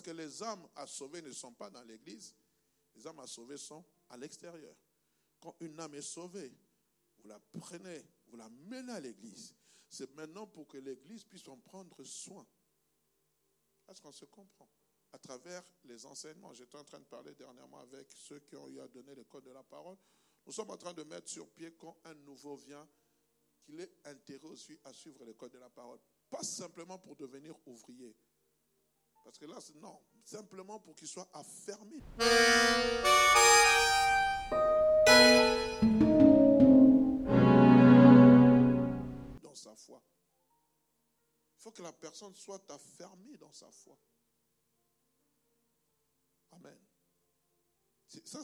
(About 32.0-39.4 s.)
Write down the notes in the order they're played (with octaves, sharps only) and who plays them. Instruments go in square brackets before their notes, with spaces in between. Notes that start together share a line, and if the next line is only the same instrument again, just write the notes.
[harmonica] A#3 B3
F#4 D5
A#4 G#5 D#6
G5
[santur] D#5
[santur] B3 [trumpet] A4 [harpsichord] B4 [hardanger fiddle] G#5
[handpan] A3
D#4
C#4
C4
[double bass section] C3 F#3 G#3 B3 C#4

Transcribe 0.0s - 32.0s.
que les âmes à sauver ne sont pas dans l'église, les âmes à sauver sont à l'extérieur. Quand une âme est sauvée, vous la prenez, vous la menez à l'église. C'est maintenant pour que l'église puisse en prendre soin. Est-ce qu'on se comprend À travers les enseignements, j'étais en train de parler dernièrement avec ceux qui ont eu à donner le code de la parole. Nous sommes en train de mettre sur pied quand un nouveau vient, qu'il est intérêt aussi à suivre le code de la parole pas simplement pour devenir ouvrier. Parce que là, non, simplement pour qu'il soit affermi